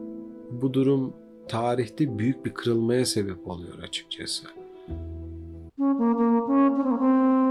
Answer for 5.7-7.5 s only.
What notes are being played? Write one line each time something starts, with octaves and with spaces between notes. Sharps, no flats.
C#4
A#3
A#3
C#4
C#4
C4
A#3
C4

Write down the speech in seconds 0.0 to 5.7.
Bu durum tarihte büyük bir kırılmaya sebep oluyor açıkçası.